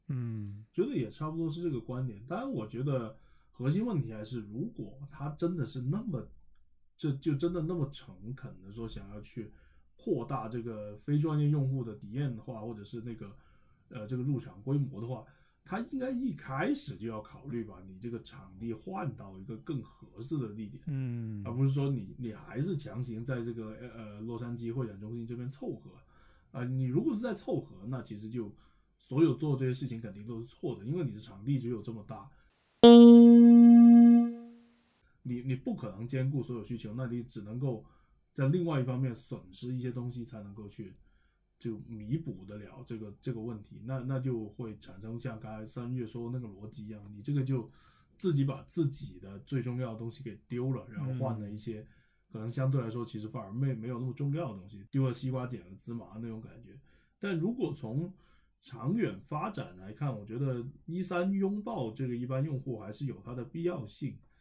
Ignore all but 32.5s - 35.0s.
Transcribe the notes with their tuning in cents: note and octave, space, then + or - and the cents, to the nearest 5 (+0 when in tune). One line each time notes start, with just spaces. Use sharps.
A#3 +20